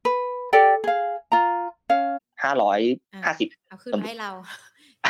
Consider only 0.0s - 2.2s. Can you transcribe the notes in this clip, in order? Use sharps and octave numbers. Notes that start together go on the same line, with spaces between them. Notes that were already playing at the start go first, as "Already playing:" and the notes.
B4
G4 A4 D5 G5
G#4 F5
F4 A#5
C#4 F5